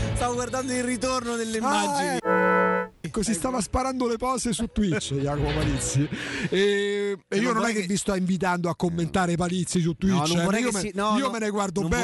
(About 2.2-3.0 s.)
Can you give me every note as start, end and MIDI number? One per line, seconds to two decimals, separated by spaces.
2.24 2.81 45
2.24 2.81 54
2.24 2.81 64
2.24 2.81 69
2.24 2.81 71